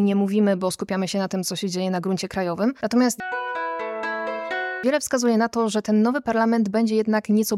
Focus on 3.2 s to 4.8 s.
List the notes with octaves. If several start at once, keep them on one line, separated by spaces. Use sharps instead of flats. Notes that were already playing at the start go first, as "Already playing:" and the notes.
Already playing: F#4
B4
E4
A3
E4
C5
F#4